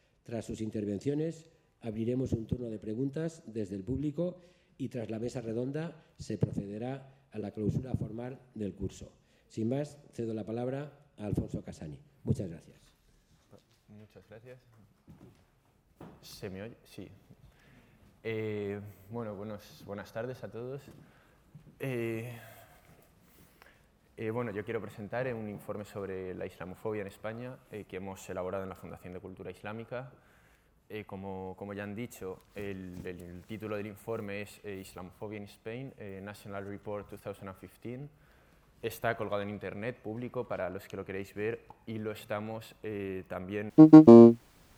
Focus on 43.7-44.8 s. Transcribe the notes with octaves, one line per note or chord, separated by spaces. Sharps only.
D#3
D#3
A#2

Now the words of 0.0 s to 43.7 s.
Tras sus intervenciones, abriremos un turno de preguntas desde el público y tras la mesa redonda se procederá a la clausura formal del curso. Sin más, cedo la palabra a Alfonso Casani. Muchas gracias. Muchas gracias. ¿Se me oye? Sí. Eh, bueno, buenas tardes a todos. Eh, eh, bueno, yo quiero presentar un informe sobre la islamofobia en España que hemos elaborado en la Fundación de Cultura Islámica. Como, como, ya han dicho, el, el, título del informe es Islamofobia in Spain, National Report 2015 está colgado en internet público para los que lo queréis ver y lo estamos eh, también